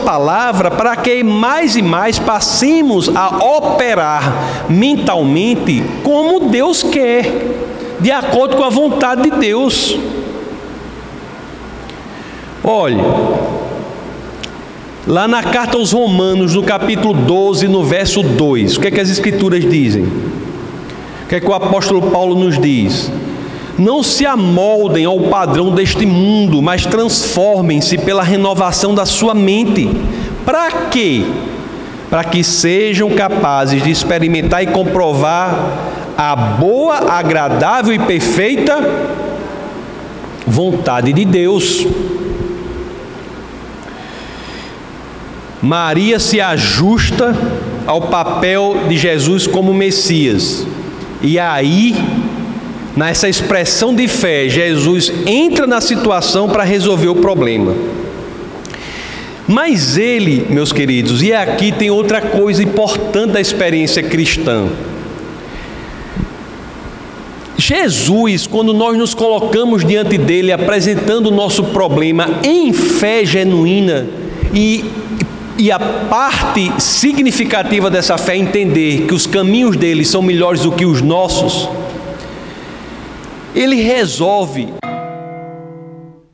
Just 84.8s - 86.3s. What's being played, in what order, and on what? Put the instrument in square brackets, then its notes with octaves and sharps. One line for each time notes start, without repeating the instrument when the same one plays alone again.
[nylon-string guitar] D3 E3 B3 [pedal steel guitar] F5 D#6